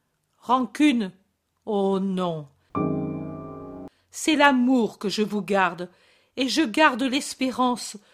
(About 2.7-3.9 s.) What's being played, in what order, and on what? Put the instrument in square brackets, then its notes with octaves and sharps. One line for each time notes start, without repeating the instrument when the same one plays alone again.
[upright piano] F#2 D#3 G#3 C4 D6